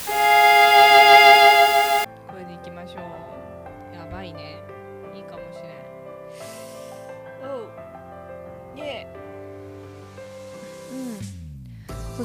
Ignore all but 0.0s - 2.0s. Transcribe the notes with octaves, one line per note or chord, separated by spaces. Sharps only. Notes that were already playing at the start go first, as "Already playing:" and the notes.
G#4 F5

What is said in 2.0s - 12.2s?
これでいきましょう。やばいね。いいかもしれん。おう。イエうん。